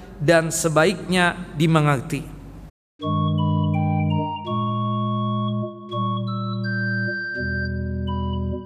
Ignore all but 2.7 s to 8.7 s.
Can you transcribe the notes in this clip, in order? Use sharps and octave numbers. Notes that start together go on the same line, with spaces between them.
G2 D#3 G#3 C#6
B5
G5
A#5
A#2 G#3 C#6
A#2 G3 C#6
E6
G6
E2 B2 G3
B5